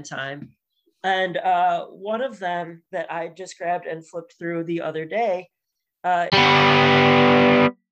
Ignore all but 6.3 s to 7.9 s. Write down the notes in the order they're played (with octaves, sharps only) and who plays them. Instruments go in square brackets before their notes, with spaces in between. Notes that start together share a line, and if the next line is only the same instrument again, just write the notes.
[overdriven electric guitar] G3 B3